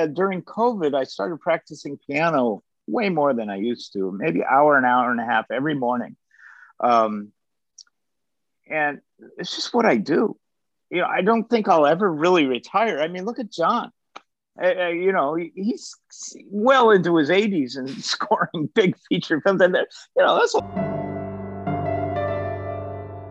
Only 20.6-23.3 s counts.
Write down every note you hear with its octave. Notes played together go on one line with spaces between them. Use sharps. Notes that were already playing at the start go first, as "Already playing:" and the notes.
Already playing: G1 G2 F5
G1 G2 D3 E5
G1 G2 D3 F5
E5
F5
D5
E5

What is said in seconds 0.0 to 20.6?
During COVID, I started practicing piano way more than I used to, maybe hour, an hour and a half every morning. Um, and it's just what I do. You know, I don't think I'll ever really retire. I mean, look at John. Uh, you know, he's well into his 80s and scoring big feature films, and that, you know that's a